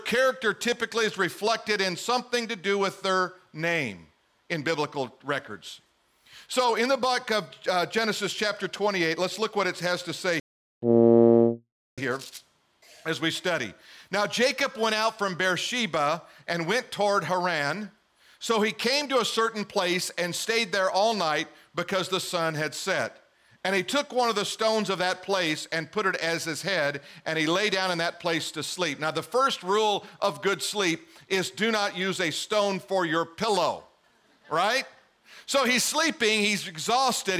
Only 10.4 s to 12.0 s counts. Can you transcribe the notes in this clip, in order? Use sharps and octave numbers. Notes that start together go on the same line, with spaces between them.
A#2